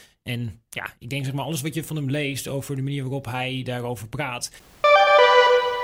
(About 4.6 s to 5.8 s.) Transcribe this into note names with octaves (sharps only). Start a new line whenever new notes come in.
D5
G5
D5
B4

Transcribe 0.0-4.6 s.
En ja, ik denk zeg maar alles wat je van hem leest over de manier waarop hij daarover praat.